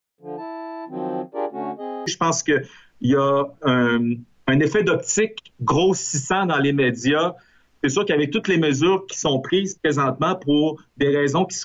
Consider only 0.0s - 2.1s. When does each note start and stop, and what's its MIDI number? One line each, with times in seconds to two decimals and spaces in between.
0.21 0.36 50
0.21 0.36 53
0.37 0.84 64
0.37 0.84 81
0.89 1.21 51
0.89 1.21 53
0.89 1.21 54
0.89 1.21 60
1.34 1.45 62
1.34 1.45 65
1.34 1.45 67
1.34 1.45 68
1.34 1.45 70
1.34 1.45 74
1.52 1.71 50
1.52 1.71 57
1.52 1.71 61
1.52 1.71 66
1.79 2.04 60
1.79 2.04 68
1.79 2.04 75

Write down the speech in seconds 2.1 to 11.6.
Je pense que il y a un, un effet d'optique grossissant dans les médias. C'est sûr qu'avec toutes les mesures qui sont prises présentement pour des raisons qui se